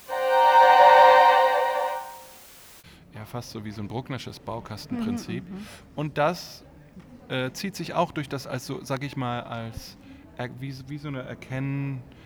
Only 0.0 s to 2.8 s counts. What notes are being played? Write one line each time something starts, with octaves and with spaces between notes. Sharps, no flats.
C5 D5 F#5 G5 A#5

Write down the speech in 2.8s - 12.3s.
ja fast so wie so ein Brucknersches Baukastenprinzip. Mhm, mhm. und das äh, zieht sich auch durch das, als so, sag ich mal, als wie, wie so eine erkennen,